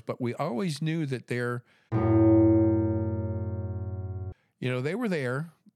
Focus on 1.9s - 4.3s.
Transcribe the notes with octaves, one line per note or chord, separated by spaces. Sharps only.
F#2 A2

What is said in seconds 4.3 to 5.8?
you know, they were there.